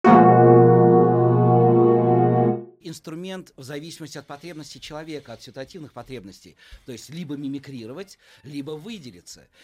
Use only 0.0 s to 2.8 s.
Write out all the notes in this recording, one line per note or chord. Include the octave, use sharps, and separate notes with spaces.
B2 F3 G#3 A#3 F4 F#4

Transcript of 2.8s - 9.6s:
инструмент в зависимости от потребностей человека, от ситуативных потребностей. То есть либо мимикрировать, либо выделиться.